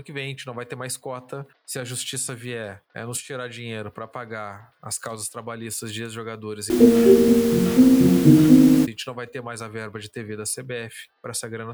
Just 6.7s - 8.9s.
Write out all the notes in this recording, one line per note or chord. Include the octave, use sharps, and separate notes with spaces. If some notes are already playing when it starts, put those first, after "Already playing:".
Already playing: F4
A#3
G4
A#3
F3
C4
F3
D#3
C4